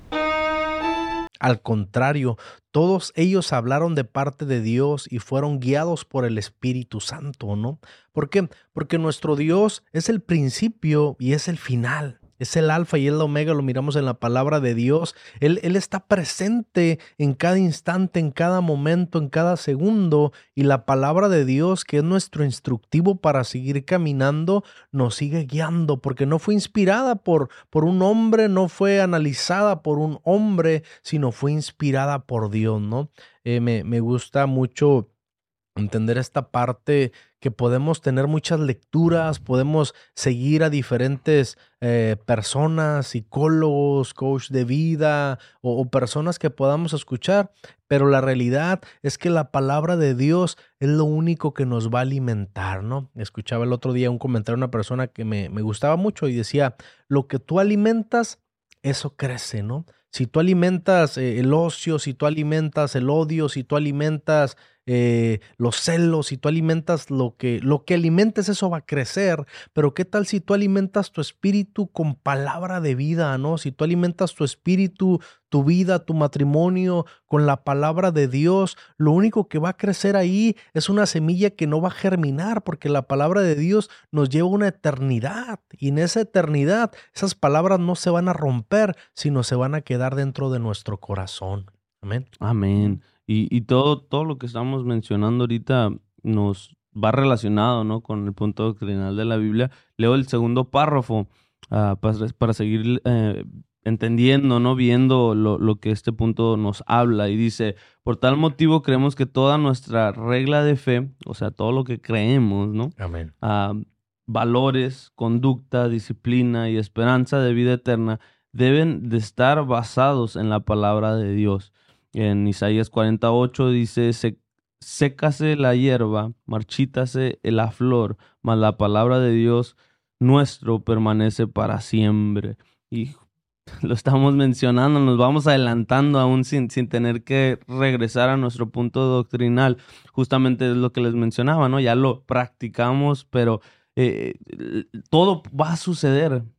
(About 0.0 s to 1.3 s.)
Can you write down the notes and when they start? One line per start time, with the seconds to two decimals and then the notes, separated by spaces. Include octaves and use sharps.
0.11 D#4
0.80 E4 A5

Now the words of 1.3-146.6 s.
Al contrario, todos ellos hablaron de parte de Dios y fueron guiados por el Espíritu Santo, ¿no? ¿Por qué? Porque nuestro Dios es el principio y es el final. Es el alfa y el omega, lo miramos en la palabra de Dios. Él, está presente en cada instante, en cada momento, en cada segundo. Y la palabra de Dios, que es nuestro instructivo para seguir caminando, nos sigue guiando, porque no fue inspirada por, por un hombre, no fue analizada por un hombre, sino fue inspirada por Dios, ¿no? Eh, me, me gusta mucho entender esta parte que podemos tener muchas lecturas, podemos seguir a diferentes eh, personas, psicólogos, coach de vida o, personas que podamos escuchar, pero la realidad es que la palabra de Dios es lo único que nos va a alimentar, ¿no? Escuchaba el otro día un comentario de una persona que me, me gustaba mucho y decía, lo que tú alimentas, eso crece, ¿no? Si tú alimentas eh, el ocio, si tú alimentas el odio, si tú alimentas eh, los celos, si tú alimentas lo que, lo que alimentes, eso va a crecer. Pero ¿qué tal si tú alimentas tu espíritu con palabra de vida, ¿no? Si tú alimentas tu espíritu, tu vida, tu matrimonio con la palabra de Dios, lo único que va a crecer ahí es una semilla que no va a germinar, porque la palabra de Dios nos lleva a una eternidad. Y en esa eternidad, esas palabras no se van a romper, sino se van a quedar dentro de nuestro corazón. Amén. Amén. Y, y, todo, todo lo que estamos mencionando ahorita nos va relacionado ¿no? con el punto doctrinal de la Biblia. Leo el segundo párrafo uh, para, para, seguir eh, entendiendo, ¿no? viendo lo, lo, que este punto nos habla. Y dice, por tal motivo creemos que toda nuestra regla de fe, o sea, todo lo que creemos, ¿no? Amén. Uh, valores, conducta, disciplina y esperanza de vida eterna deben de estar basados en la palabra de Dios. En Isaías 48 dice, sécase la hierba, marchítase la flor, mas la palabra de Dios nuestro permanece para siempre. Y lo estamos mencionando, nos vamos adelantando aún sin, sin tener que regresar a nuestro punto doctrinal. Justamente es lo que les mencionaba, ¿no? Ya lo practicamos, pero eh, todo va a suceder.